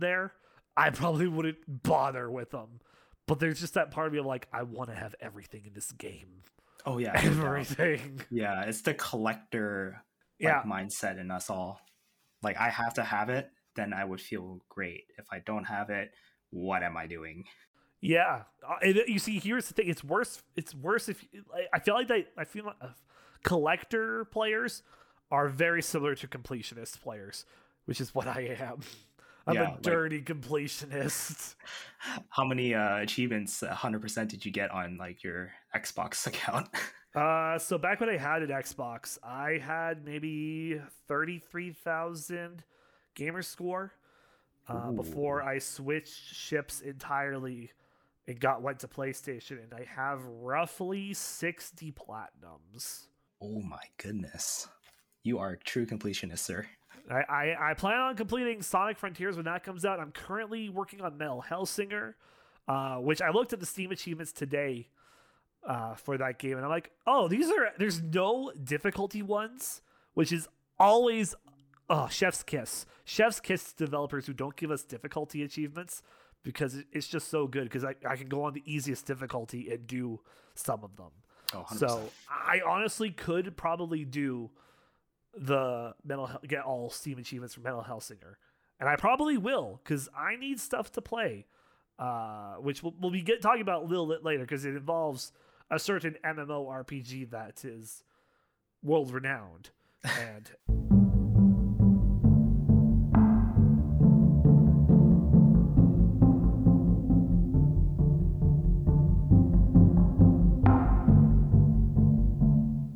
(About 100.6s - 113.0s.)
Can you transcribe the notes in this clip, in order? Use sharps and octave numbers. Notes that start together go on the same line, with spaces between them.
A1
A2 G3
A1
A2 G3
A1
A2 G3
G1
G2 D3 A3
G1
G2 D3 A3
G1
G2 D3 A3
G1
G2 D3 A3
D2
D3 F3 A3
D2
D3 F3 A3
D2
D3 F3 A3
D2
D3 F3 A3
A1
A2 F3 C4
A1
A2 F3 C4
A1
A2 F3 C4
A1
A2 F3 C4
F1
F2 D3
F1
F2 D3
F1
F2 D3
F1
F2 D3
G1
G2 F3 C4
G1
G2 F3 C4
G1
G2 F3 C4
G1
G2 F3 C4
G1
G2 D3 A3
G1
G2 D3 A3
G1
G2 D3 A3
G1
D3 A3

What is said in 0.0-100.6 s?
there, I probably wouldn't bother with them. But there's just that part of me of like I want to have everything in this game. oh yeah. Everything. yeah. It's the collector like, Yeah. mindset in us all. Like I have to have it, then I would feel great. If I don't have it, what am I doing? Yeah, Uh, and you see, here's the thing: it's worse. It's worse if I- I feel like they. I feel like uh, collector players are very similar to completionist players, which is what I am. I'm Yeah, a like- dirty completionist. How many uh, achievements, 100% did you get on like your Xbox account? Uh, so back when I had an Xbox, I had maybe thirty-three thousand gamer score. Uh, before I switched ships entirely and got went to PlayStation, and I have roughly sixty platinums. oh my goodness. You are a true completionist, sir. I, I, I plan on completing Sonic Frontiers when that comes out. I'm currently working on Metal Hellsinger, uh, which I looked at the Steam achievements today uh, for that game, and I'm like, oh, these are there's no difficulty ones, which is always oh Chef's Kiss. Chef's Kiss developers who don't give us difficulty achievements because it's just so good because I, I can go on the easiest difficulty and do some of them. Oh, 100%. So I honestly could probably do the mental get all Steam achievements from Metal Hellsinger, and I probably will because I need stuff to play, uh, which we'll, we'll be get, talking about a little bit later because it involves a certain MMORPG that is world renowned and